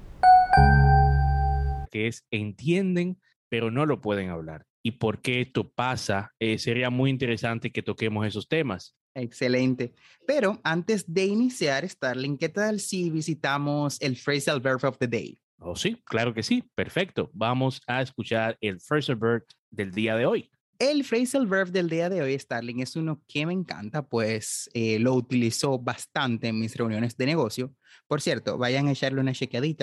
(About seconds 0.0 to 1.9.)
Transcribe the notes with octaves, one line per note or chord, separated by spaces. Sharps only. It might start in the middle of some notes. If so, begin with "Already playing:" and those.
F#5
C#2 G5